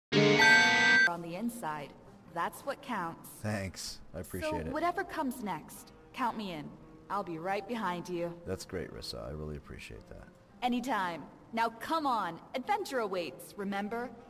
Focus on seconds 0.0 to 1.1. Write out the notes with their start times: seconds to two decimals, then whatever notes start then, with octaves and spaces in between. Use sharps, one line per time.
0.13 D3 G#3 A#3 B3
0.39 A5 G6 B6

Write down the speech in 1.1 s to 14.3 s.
on the inside. That's what counts. Thanks. I appreciate so it. whatever comes next, count me in. I'll be right behind you. That's great, Rissa. I really appreciate that. Anytime. Now come on. Adventure awaits, remember?